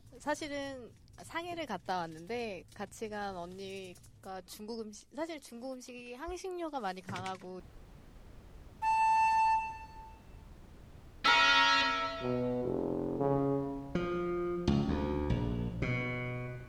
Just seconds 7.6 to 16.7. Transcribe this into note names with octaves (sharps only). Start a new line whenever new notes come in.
A5
C#4 A#4 E5
B2
F1
C#3
F3
C#2
D2
A#1
B2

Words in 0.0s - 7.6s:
사실은 상해를 갔다 왔는데 같이 간 언니 가 중국 음식, 사실 중국 음식이 향신료가 많이 강하고